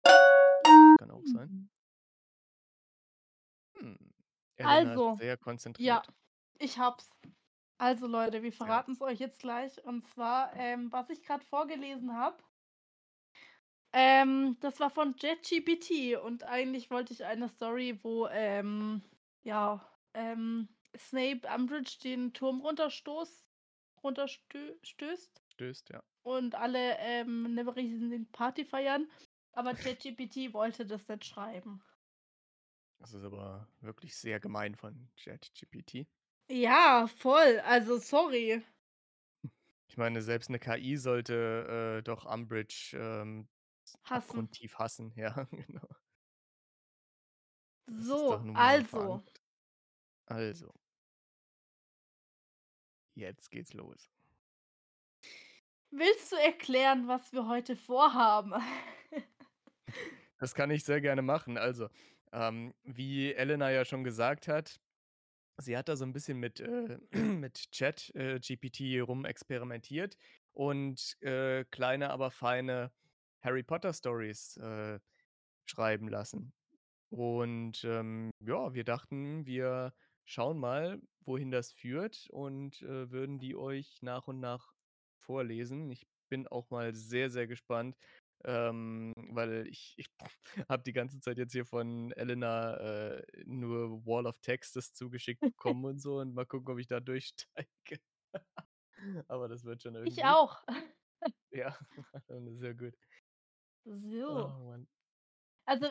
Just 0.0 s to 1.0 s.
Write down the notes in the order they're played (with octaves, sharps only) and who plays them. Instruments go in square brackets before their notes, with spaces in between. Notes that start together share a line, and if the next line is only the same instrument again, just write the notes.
[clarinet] C#5 [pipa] F5 F#5
[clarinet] D#4 [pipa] A#5